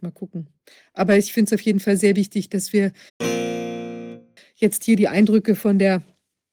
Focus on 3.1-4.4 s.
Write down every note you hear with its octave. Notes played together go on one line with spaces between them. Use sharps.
A#2 F3 C4 F4